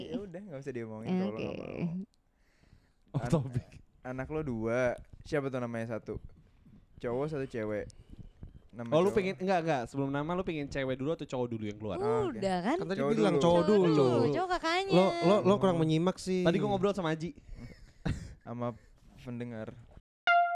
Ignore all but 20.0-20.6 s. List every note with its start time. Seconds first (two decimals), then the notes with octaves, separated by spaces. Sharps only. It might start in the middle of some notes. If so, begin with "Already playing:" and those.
20.27 F5